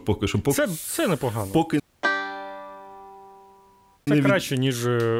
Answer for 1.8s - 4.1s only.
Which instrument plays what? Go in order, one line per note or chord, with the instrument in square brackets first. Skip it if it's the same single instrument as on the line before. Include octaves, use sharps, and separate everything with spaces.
[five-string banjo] G3 D4 G4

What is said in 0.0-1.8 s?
поки що. Поки, це це непогано. Поки